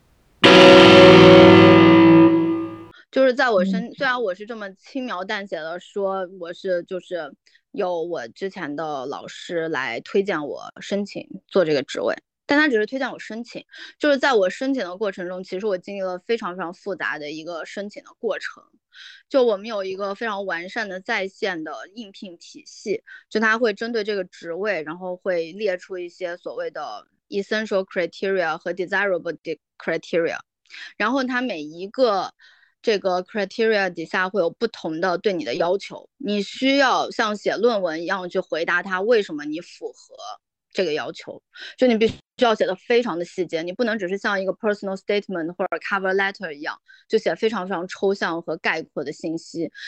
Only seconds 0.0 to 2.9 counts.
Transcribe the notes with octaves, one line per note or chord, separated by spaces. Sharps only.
F#3 E4 B4 C#5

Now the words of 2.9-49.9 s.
就是在我身，虽然我是这么轻描淡写的说，我是就是有我之前的老师来推荐我申请做这个职位。但他只是推荐我申请，就是在我申请的过程中，其实我经历了非常非常复杂的一个申请的过程。就我们有一个非常完善的在线的应聘体系，就他会针对这个职位，然后会列出一些所谓的 essential criteria 和 desirable criteria，然后他每一个 这个 criteria 底下会有不同的对你的要求，你需要像写论文一样去回答他为什么你符合。这个要求，就你必须要写的非常的细节，你不能只是像一个 personal statement 或者 cover letter 一样，就写非常非常抽象和概括的信息，